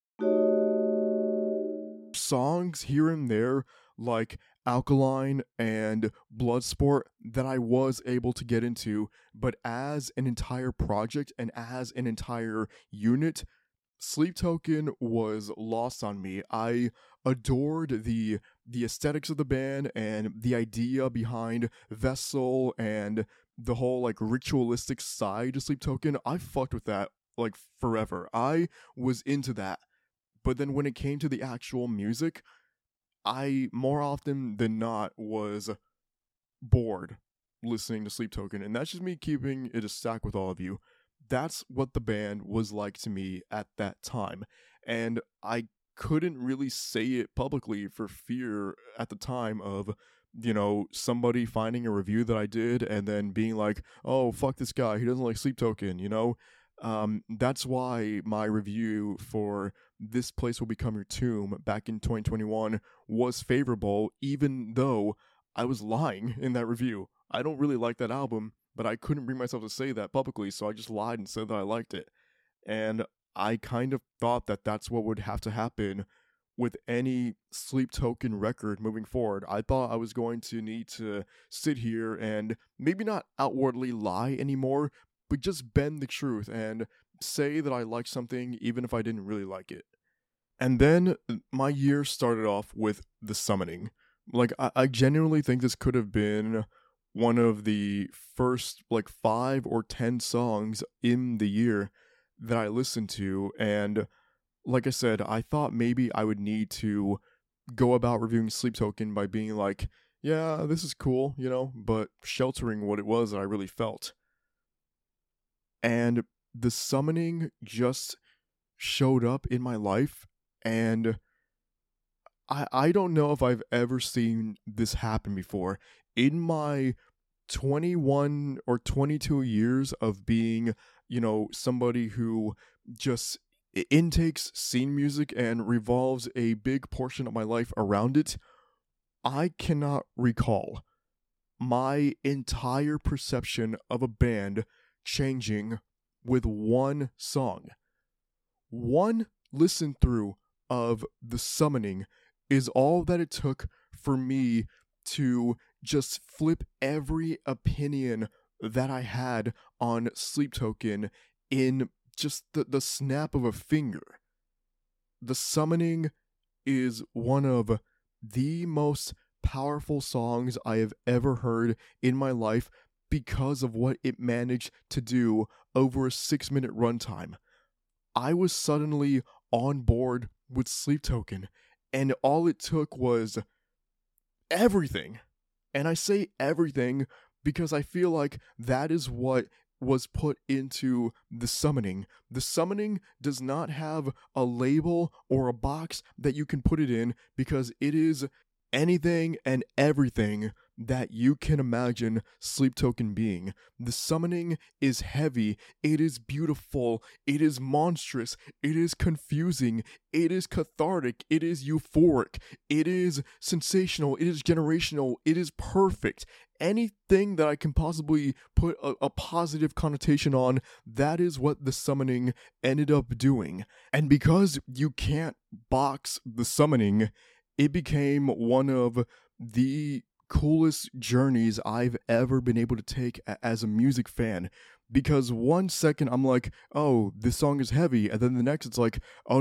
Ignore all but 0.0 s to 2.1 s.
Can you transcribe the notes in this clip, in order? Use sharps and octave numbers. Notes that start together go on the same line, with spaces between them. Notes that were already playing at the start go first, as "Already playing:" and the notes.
A3 D#4 F#4 G4 C#5 D#5